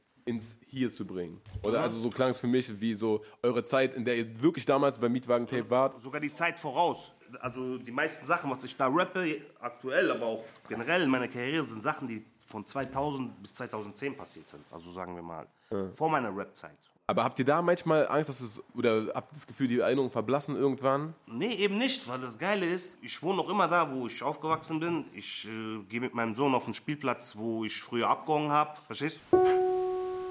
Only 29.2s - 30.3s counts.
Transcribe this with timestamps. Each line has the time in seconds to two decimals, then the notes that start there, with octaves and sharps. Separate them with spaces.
29.33 F#4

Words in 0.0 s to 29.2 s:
ins Hier zu bringen. Oder also so klang es für mich wie so eure Zeit, in der ihr wirklich damals beim Mietwagen-Tape wart. Sogar die Zeit voraus. Also die meisten Sachen, was ich da rappe, aktuell, aber auch generell in meiner Karriere, sind Sachen, die von 2000 bis 2010 passiert sind. Also sagen wir mal, vor meiner Rap-Zeit. Aber habt ihr da manchmal Angst, dass es, oder habt ihr das Gefühl, die Erinnerungen verblassen irgendwann? Nee, eben nicht, weil das Geile ist, ich wohne noch immer da, wo ich aufgewachsen bin. Ich äh, gehe mit meinem Sohn auf den Spielplatz, wo ich früher abgehangen habe, verstehst